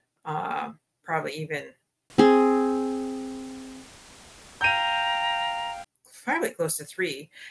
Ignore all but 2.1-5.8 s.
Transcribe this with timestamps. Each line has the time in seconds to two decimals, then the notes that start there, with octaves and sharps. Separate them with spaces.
2.18 C4 G#4
4.61 F5 G5 A#5 G6 D#7